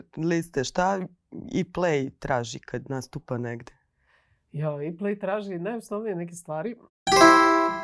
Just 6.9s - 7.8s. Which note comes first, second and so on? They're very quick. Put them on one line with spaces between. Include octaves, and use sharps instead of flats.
G5 G4 C5 E4